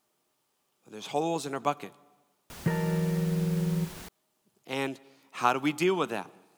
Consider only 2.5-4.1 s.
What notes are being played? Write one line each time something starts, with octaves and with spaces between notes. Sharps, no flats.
E3 F#3 A#4 C#5 D#5 A5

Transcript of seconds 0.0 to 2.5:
There's holes in our bucket.